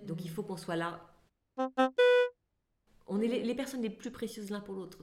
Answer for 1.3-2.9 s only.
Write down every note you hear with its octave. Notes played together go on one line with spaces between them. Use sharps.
C4
C4
B4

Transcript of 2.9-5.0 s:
On est les, personnes les plus précieuses l'un pour l'autre.